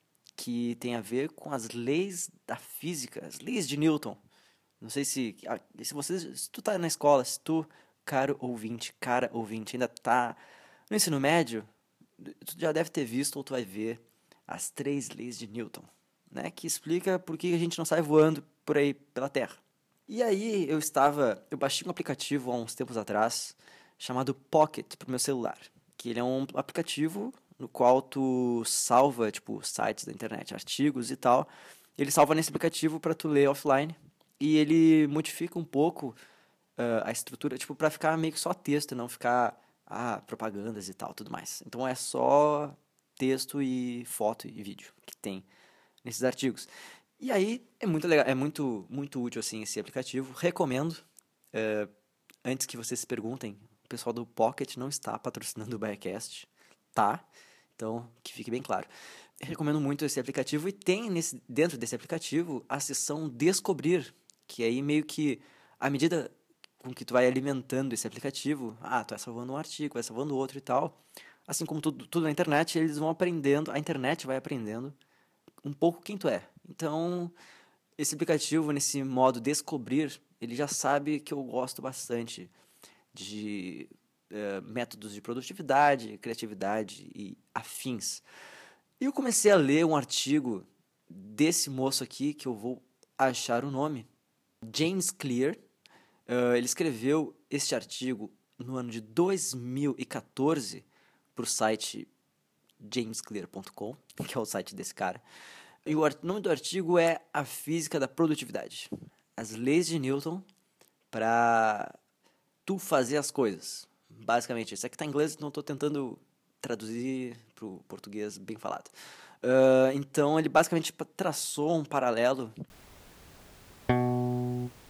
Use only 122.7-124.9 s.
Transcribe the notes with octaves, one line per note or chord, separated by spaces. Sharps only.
B2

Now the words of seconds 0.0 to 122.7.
que tem a ver com as leis da física, as leis de Newton. Não sei se se você se tu tá na escola, se tu, caro ouvinte, cara ouvinte, ainda tá no ensino médio, tu já deve ter visto ou tu vai ver as três leis de Newton, né, que explica por que a gente não sai voando por aí pela Terra. E aí eu estava, eu baixei um aplicativo há uns tempos atrás chamado Pocket para o meu celular, que ele é um aplicativo no qual tu salva tipo sites da internet, artigos e tal. Ele salva nesse aplicativo para tu ler offline e ele modifica um pouco uh, a estrutura, tipo para ficar meio que só texto, não ficar ah, propagandas e tal, tudo mais. Então é só texto e foto e vídeo que tem nesses artigos. E aí é muito legal, é muito, muito útil assim esse aplicativo. Recomendo. Uh, antes que vocês se perguntem, o pessoal do Pocket não está patrocinando o Biacast, tá? Então, que fique bem claro. Eu recomendo muito esse aplicativo e tem nesse, dentro desse aplicativo a seção Descobrir, que aí meio que, à medida com que tu vai alimentando esse aplicativo, ah, tu vai salvando um artigo, vai salvando outro e tal, assim como tudo, tudo na internet, eles vão aprendendo, a internet vai aprendendo um pouco quem tu é. Então, esse aplicativo, nesse modo descobrir, ele já sabe que eu gosto bastante de uh, métodos de produtividade, criatividade e afins. E eu comecei a ler um artigo desse moço aqui, que eu vou achar o nome, James Clear, Uh, ele escreveu este artigo no ano de 2014 para o site jamesclear.com, que é o site desse cara. E o nome do artigo é A Física da Produtividade. As leis de Newton para tu fazer as coisas. Basicamente, isso aqui está em inglês, então estou tentando traduzir para o português bem falado. Uh, então, ele basicamente traçou um paralelo